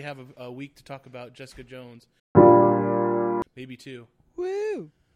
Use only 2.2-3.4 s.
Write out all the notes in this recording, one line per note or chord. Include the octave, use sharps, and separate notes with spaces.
A#2 G3 D4 F4